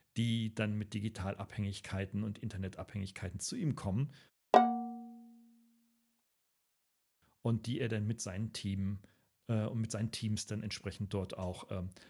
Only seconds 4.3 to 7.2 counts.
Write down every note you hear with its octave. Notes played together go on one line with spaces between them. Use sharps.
A#3 F#5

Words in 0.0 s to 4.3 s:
die dann mit Digitalabhängigkeiten und Internetabhängigkeiten zu ihm kommen